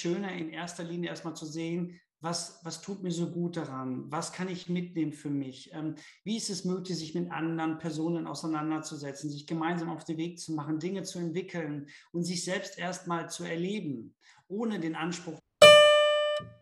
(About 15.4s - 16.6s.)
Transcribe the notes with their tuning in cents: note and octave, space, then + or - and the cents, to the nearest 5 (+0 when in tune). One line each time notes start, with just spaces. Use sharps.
D5 +25